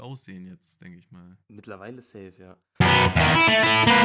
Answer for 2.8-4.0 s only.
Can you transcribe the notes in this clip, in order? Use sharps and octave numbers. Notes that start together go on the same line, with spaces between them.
F#2 B3
E2 D#3
E4
A3
E4 A4
A#3 B4